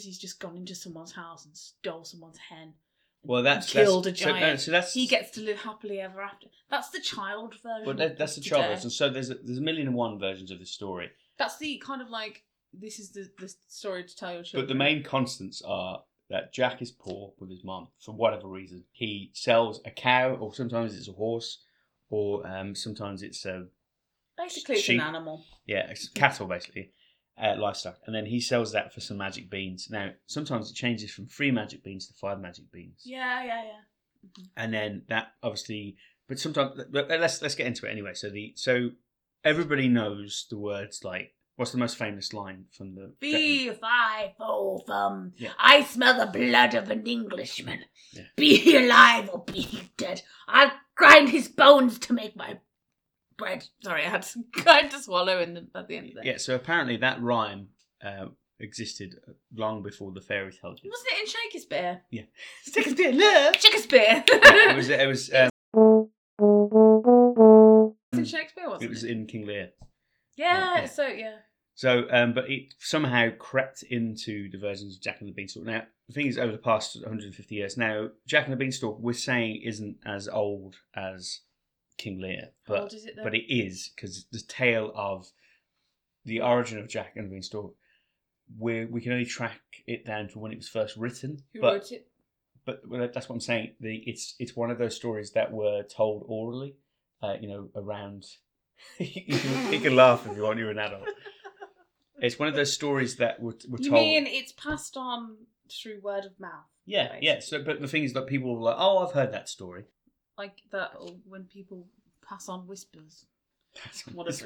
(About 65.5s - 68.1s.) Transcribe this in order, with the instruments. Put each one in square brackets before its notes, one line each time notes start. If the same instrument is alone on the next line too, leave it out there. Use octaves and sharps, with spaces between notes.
[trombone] A3
G#3
A3
B3
A3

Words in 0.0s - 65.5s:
he's just gone into someone's house and stole someone's hen. well, that's killed that's, a so- no, giant. So, that's He gets to live happily ever after. That's the child version. Well, that, that's the today. And so there's a, there's a million and one versions of this story, That's the kind of like this is the, the story to tell your children. but the main constants are that Jack is poor with his mum for whatever reason. He sells a cow, or sometimes it's a horse, or um, sometimes it's a basically it's sheep. an animal. yeah, it's cattle basically, uh, livestock, and then he sells that for some magic beans. Now sometimes it changes from three magic beans to five magic beans. Yeah, yeah, yeah. and then that obviously but sometimes but let's let's get into it anyway so the so everybody knows the words like what's the most famous line from the Be five oh thumb. Yeah. I smell the blood of an Englishman. Yeah. Be he alive or be he dead. I'll grind his bones to make my bread. Sorry, I had to kind to swallow in the, at the end of that. yeah so apparently that rhyme uh, existed long before the fairy tale did. Wasn't it in Shakespeare? Yeah, Shakespeare love Shakespeare. it was it was It was